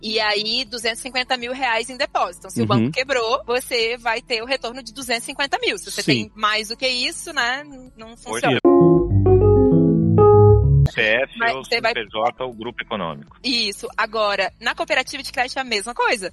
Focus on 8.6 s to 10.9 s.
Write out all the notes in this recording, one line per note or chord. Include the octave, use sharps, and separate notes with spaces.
C#4 F4
E3
G#1
G2
G#1 F#4
G2 G#4
C4
E3
A3
G#2
A#1 G#4
G#2
C#2
C#3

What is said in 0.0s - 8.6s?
E aí, 250 mil reais em depósito. Então, se Uhum. o banco quebrou, você vai ter o retorno de 250 mil. Se você Sim. tem mais do que isso, né? Não Ou funciona.